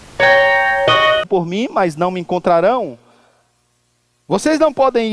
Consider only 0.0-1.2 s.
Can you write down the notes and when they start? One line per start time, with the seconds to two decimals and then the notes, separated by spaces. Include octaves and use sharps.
0.20 C#5 G5 A#5
0.88 F#4 D#5